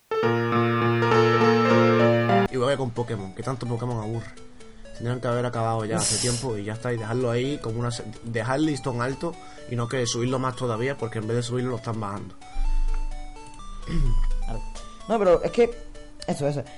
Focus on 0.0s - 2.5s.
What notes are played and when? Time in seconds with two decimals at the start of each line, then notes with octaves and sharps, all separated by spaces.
0.11 A4
0.23 A#2 A#4
0.52 A#2
0.81 A#2
1.02 A#4
1.11 A#2 A4
1.33 A#4
1.40 A#3 A4
1.65 C5
1.70 A#2 A#4
1.99 A#2 D5
2.29 G3 F5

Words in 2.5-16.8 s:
Igual que con Pokémon, que tanto Pokémon aburre. Tendrían que haber acabado ya hace tiempo y ya está, y dejarlo ahí como una. Dejar el listón alto y no que subirlo más todavía, porque en vez de subirlo lo están bajando. No, pero es que. Eso, eso.